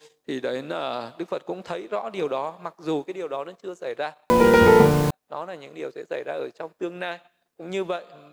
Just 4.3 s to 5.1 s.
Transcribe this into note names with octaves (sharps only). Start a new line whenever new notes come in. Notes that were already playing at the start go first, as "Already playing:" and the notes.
Already playing: A#1 A#2 B4
G3 A#4
A#4
A#1
A4
D3